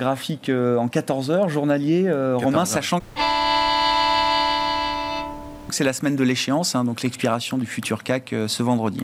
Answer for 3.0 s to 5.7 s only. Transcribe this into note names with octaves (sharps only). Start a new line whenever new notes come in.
D4 E4